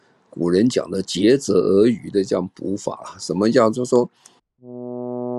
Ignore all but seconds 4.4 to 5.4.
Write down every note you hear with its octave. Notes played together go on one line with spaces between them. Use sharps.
B2